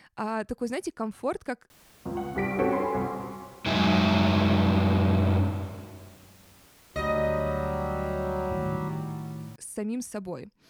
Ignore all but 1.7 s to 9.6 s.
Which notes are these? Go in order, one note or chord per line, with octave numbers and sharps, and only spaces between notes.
C#2
F#5
C2 G3 B6 D7
C4 C#4 F#4 A4
G#5 B5 C6
C2
F#2 F#3 G#3 D#4 E5 G#5
D2 F#3 G3 D#5
A2 D#3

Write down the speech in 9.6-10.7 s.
с самим собой.